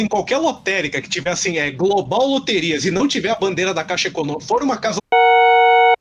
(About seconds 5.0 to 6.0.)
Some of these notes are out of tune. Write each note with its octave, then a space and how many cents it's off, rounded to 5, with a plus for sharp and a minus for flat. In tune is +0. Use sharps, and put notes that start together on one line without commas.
A#4 +0 F#5 +0